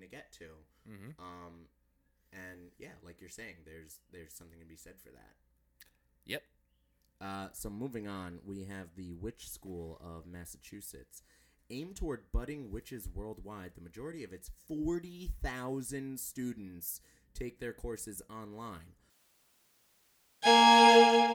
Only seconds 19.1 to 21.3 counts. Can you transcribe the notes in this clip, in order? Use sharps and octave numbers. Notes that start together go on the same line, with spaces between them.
A#3 G#5